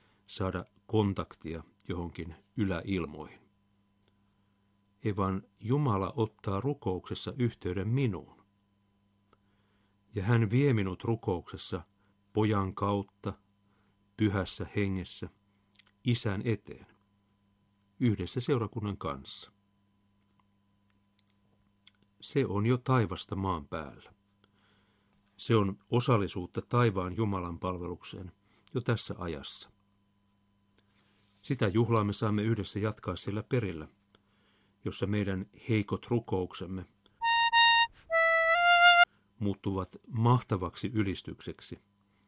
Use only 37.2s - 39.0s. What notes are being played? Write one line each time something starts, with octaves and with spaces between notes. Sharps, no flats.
A#5
A#5
E5
F5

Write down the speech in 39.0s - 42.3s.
muuttuvat mahtavaksi ylistykseksi,